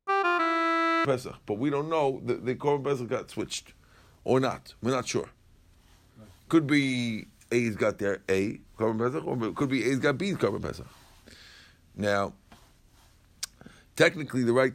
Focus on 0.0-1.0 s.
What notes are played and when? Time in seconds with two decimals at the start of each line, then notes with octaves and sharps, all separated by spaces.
0.08 G4
0.24 F4
0.39 E4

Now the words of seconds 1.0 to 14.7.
pesach, but we don't know the, the korban pesach got switched or not. We're not sure. Could be A's got their A korban pesach, or it could be A's got B's korban pesach. Now, technically, the right